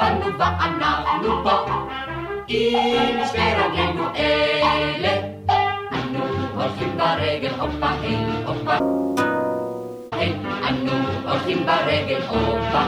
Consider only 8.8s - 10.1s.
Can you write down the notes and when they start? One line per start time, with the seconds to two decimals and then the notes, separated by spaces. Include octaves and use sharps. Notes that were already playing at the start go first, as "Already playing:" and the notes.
Already playing: F#2 F3 G#3 A#3 C#4 D#4
9.17 A#2 F#3 B3 D#4